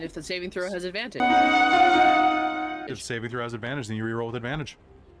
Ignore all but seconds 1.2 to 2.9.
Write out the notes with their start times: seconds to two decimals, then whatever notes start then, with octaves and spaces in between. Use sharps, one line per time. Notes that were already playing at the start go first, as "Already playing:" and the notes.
Already playing: B3 C#4 D#4 F#5
1.30 D#4
1.73 F4
1.94 D#4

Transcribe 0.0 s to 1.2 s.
And if the saving throw has advantage.